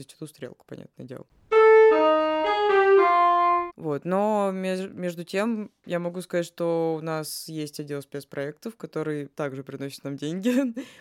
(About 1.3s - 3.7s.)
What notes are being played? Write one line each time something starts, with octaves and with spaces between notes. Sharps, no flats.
A4
D#4
G#4
G4
F4